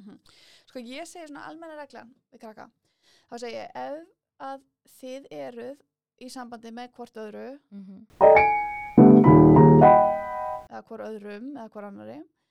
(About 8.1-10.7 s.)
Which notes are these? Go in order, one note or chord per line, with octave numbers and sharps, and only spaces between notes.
A4 D5 D#5 G5 A#5
G#5 C#7 D7
D3 G3 A3 B3
D#1 D#3 B5
D#1 D#2 G#4 A#5
D#5 F#5 G5 B5